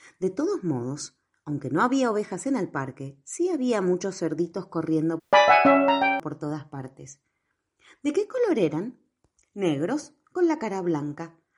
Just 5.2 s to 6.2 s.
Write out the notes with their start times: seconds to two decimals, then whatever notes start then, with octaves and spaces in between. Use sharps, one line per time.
5.33 D5 G#5 B5
5.48 E5 F#5 G#5
5.65 C#4 E5
5.88 A#5
6.02 G5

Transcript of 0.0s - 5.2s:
De todos modos, aunque no había ovejas en el parque, sí había muchos cerditos corriendo